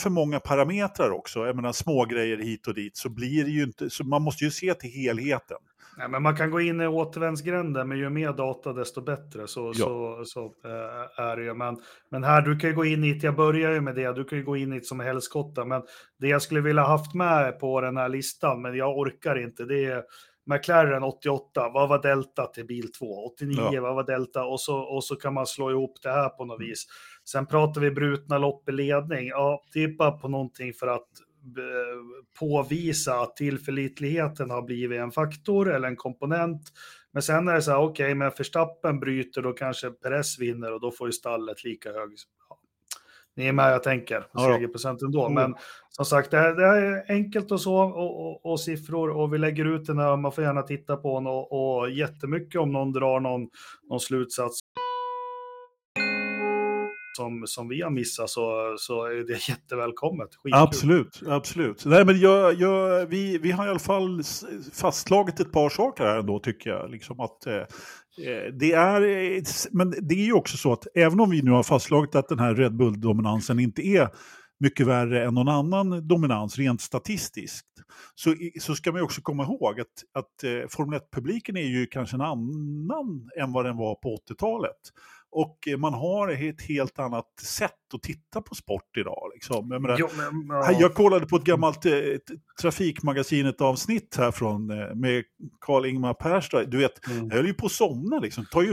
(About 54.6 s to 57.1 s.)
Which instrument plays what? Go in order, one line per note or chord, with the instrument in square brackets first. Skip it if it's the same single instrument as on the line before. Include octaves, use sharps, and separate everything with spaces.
[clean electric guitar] B4
[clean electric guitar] G#3 C4 C#4 [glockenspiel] F#6 C7 D#7
[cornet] G#4